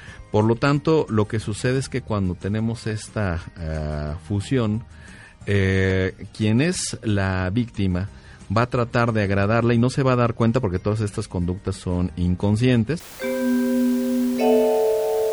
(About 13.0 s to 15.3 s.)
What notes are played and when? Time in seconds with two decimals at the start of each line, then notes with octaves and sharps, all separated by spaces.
13.20 B3 G4 C5
14.38 A4 C#5 D#5 E5 F#5 A5